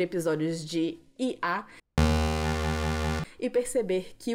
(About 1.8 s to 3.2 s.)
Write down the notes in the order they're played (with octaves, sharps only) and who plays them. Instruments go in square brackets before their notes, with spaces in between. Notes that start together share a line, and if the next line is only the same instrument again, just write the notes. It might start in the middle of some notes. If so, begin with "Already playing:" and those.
[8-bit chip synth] D#2